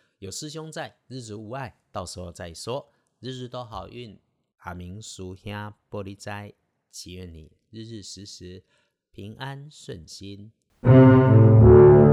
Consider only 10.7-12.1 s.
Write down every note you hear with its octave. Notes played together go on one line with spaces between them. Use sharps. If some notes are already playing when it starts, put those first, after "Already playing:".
C3
A2
D2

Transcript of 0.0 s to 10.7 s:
有师兄在，日子无碍，到时候再说。日日都好运，阿明叔兄玻璃斋，祈愿你日日时时平安顺心，